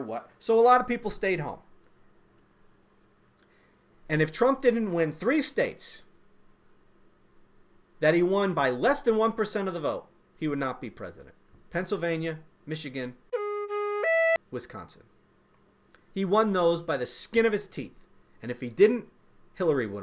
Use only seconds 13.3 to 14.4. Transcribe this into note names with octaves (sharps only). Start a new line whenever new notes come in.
B4
G#4
G#4
E5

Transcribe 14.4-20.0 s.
Wisconsin. He won those by the skin of his teeth. And if he didn't, Hillary would